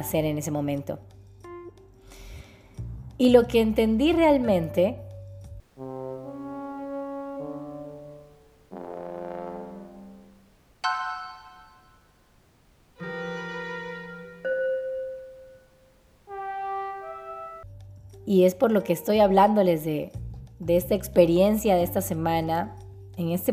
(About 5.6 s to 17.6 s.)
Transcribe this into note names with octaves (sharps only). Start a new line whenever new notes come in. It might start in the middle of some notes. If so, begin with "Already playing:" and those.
C3
C#4
D3
F2 G3
F#5 A5 C6 E6 F#6 G6
F3 G4 A#4 B4
C5
G4
E5